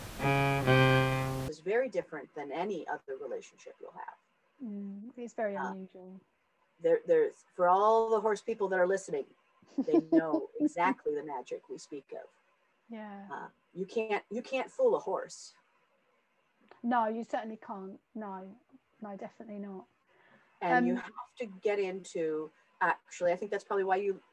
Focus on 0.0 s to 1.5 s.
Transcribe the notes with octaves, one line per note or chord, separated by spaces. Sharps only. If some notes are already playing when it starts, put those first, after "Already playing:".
C#3
C3